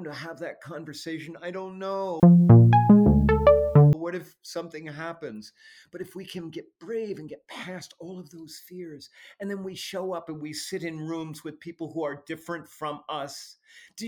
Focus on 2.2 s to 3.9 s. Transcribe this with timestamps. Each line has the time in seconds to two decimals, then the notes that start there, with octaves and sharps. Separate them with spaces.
2.23 F3
2.49 A#2
2.73 G#5
2.90 G#3
3.06 D2
3.29 A4
3.47 D5
3.75 D3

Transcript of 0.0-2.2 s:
to have that conversation. I don't know.